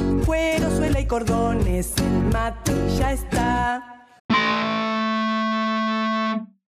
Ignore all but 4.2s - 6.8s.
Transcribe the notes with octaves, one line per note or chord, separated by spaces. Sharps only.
A3 C6